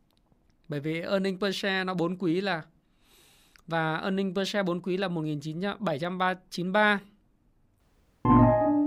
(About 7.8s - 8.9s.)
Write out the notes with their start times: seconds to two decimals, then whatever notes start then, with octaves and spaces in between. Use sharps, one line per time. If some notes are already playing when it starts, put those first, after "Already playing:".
8.25 G1 A#2 B3 D4 A5 C6
8.39 D#5 G#5
8.61 D4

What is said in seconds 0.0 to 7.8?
Bởi vì earning per share nó 4 quý là, và earning per share 4 quý là 1.793